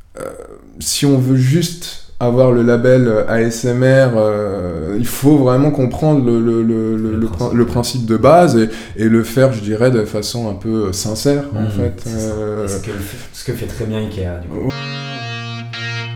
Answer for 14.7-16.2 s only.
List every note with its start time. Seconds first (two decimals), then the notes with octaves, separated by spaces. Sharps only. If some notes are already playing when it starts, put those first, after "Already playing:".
Already playing: C#3 A#3
15.19 A#2
15.74 A#2 A#3